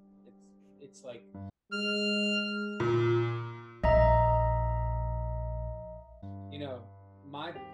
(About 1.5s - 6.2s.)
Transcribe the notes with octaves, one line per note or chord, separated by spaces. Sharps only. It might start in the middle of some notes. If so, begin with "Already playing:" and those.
G#3 F6
A#2
A#1 D#5 E5 A#5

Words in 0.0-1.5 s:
it's it's like